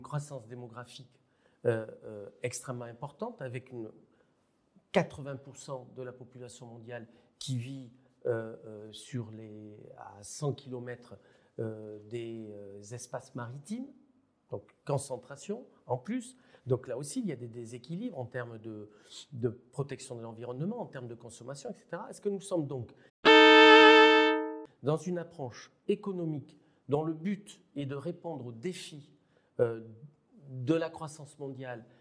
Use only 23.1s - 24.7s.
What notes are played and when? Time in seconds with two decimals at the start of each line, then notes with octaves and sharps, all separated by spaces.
23.26 D#4 A4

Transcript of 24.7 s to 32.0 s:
dans une approche économique dont le but est de répondre aux défis euh, de la croissance mondiale,